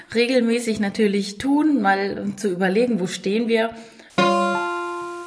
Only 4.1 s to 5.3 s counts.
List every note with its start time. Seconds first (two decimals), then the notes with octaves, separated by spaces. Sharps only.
4.18 G3 F4 C#5
4.55 A5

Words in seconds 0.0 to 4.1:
regelmäßig natürlich tun, mal zu überlegen, wo stehen wir